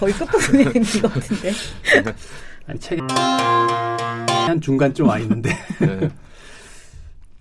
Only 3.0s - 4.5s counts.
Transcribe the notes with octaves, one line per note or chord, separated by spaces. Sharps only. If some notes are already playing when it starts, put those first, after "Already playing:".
Already playing: C3
C4
F4
A#2
A#2
A#2
G3 F4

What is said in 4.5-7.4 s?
한 중간쯤 와 있는데. 네.